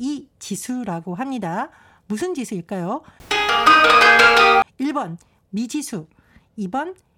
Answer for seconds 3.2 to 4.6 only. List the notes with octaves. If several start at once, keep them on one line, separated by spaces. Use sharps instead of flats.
G#4
A#3
D#4 D#6
A#3
D#6
G#4 G6
A#3 F6
G4 D#6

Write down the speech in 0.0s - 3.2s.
이 지수라고 합니다. 무슨 지수일까요?